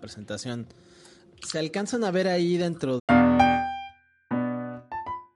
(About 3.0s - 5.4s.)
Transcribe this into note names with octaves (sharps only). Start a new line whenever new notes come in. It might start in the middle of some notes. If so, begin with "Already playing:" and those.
E2 B2 B3 D4 F5
G5
B2 B3 D4
A5
B5